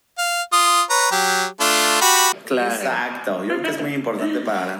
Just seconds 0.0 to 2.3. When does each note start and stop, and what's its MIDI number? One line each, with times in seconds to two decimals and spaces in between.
0.18 0.42 77
0.53 0.82 65
0.53 0.82 87
0.90 1.08 71
0.90 1.08 73
0.90 1.08 82
1.11 1.46 54
1.11 1.46 67
1.60 2.01 57
1.60 2.01 62
1.60 2.01 65
2.01 2.31 66
2.01 2.31 67
2.01 2.31 83